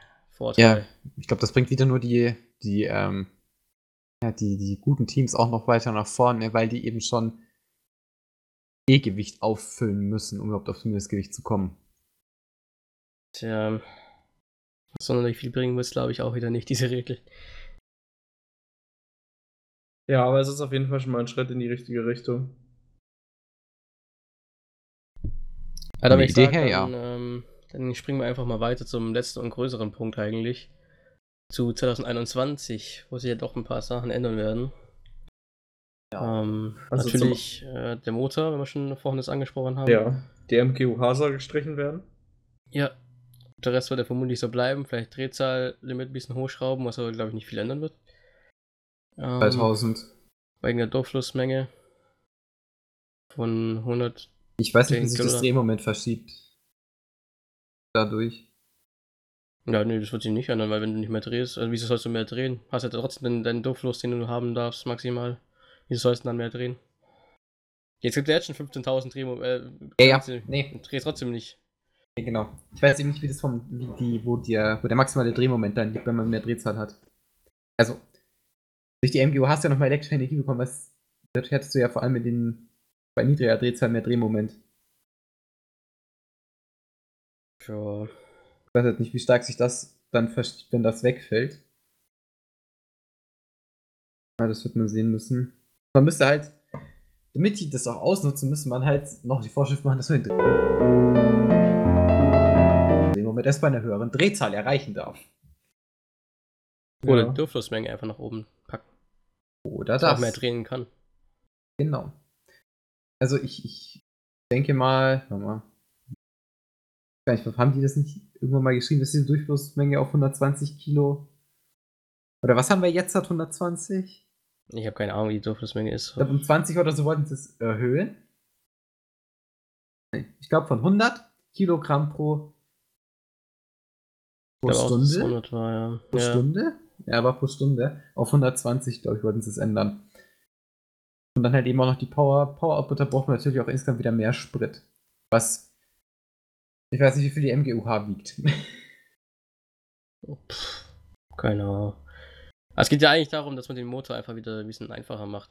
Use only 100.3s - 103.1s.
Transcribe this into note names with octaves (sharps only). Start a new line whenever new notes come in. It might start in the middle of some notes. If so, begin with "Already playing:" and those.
Already playing: F#3 A4
B4
C2 A#4
B2 D#5
A3 D5
F3 D#5
F2
D#5
E5
C#3 D#5
E5
D#5
F2 E5
D#5
D#3 D5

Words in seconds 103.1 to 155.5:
Drehmoment erst bei einer höheren Drehzahl erreichen darf. Oder Ja. die Durchflussmenge einfach nach oben packen. Oder Dass das. mehr drehen kann. Genau. Also ich, ich denke mal, mal. Weiß nicht, haben die das nicht irgendwann mal geschrieben, dass die Durchflussmenge auf 120 Kilo? Oder was haben wir jetzt hat 120? Ich habe keine Ahnung, wie die Durchflussmenge ist. Ich glaube, um 20 oder so wollten sie es erhöhen. Ich glaube, von 100 Kilogramm pro, pro auch, Stunde. 100 war, ja. Pro ja. Stunde? Ja, aber pro Stunde. Auf 120, glaube ich, wollten sie es ändern. Und dann halt eben auch noch die Power. Power Output, da braucht man natürlich auch insgesamt wieder mehr Sprit. Was. Ich weiß nicht, wie viel die MGUH wiegt. Pff, keine Ahnung. Es geht ja eigentlich darum, dass man den Motor einfach wieder ein bisschen einfacher macht,